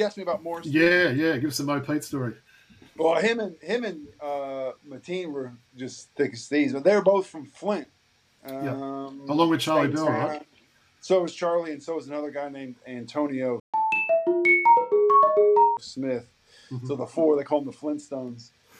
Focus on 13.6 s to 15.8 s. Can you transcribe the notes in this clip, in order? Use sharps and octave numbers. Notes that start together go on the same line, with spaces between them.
A5
E7
E5
F4
C#7
A#5
B4
G#4
C#6
D#5
G#4
A#5